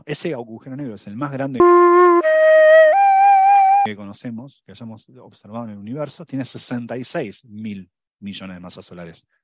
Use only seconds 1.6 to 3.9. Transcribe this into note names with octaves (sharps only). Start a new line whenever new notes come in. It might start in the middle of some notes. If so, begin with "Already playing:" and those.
Already playing: F4
D#5
G5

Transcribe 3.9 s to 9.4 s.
que conocemos, que hayamos observado en el universo, tiene 66 mil millones de masas solares